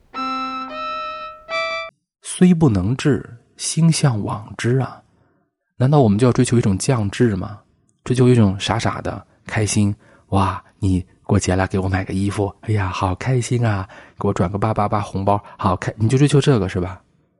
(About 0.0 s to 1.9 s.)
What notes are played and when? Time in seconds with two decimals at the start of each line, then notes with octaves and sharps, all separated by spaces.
0.15 C4 E6
0.70 D#5 E6
1.49 E5 D6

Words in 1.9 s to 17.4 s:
虽不能至，心向往之啊。难道我们就要追求一种降智吗？追求一种傻傻的开心？哇，你过节了，给我买个衣服，哎呀，好开心啊！给我转个八八八红包，好开，你就追求这个是吧？